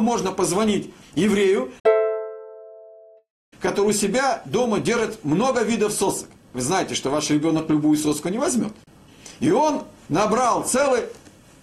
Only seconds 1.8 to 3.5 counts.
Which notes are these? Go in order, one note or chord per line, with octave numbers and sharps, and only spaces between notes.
A4 C5 E5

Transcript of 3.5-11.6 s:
который у себя дома держит много видов сосок. Вы знаете, что ваш ребенок любую соску не возьмет. И он набрал целый